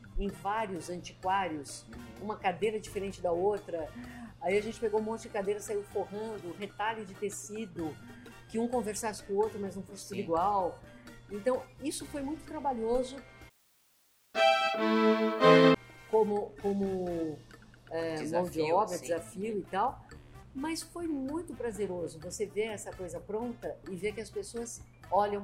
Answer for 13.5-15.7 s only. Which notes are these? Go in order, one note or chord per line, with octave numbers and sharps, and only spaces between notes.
E5 G5
A3 E4
E3 C4 A4 C5 D#5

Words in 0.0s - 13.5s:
em vários antiquários, uma cadeira diferente da outra. Aí a gente pegou um monte de cadeira, saiu forrando, retalho de tecido, que um conversasse com o outro, mas não fosse tudo igual. Então, isso foi muito trabalhoso